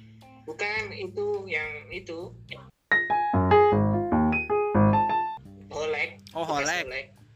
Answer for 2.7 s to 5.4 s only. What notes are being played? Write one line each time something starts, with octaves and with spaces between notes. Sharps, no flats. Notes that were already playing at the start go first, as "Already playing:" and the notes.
A#6
G#5
F#2
G#4
G#1
F4
D#2
D#7
G#4
G#1
A5
A5